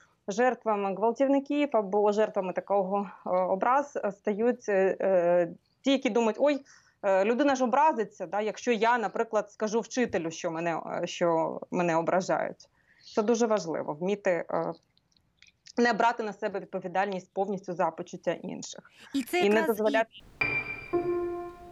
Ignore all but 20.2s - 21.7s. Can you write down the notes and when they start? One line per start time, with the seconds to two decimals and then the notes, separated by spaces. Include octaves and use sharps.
20.41 D7
20.93 F4